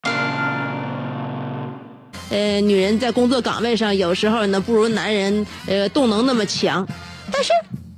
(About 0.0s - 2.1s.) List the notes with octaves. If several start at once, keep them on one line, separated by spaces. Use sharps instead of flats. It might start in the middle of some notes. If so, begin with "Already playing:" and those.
A#2 C#3 D4 A#4 F5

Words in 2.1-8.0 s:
呃，女人在工作岗位上有时候呢不如男人呃动能那么强，但是。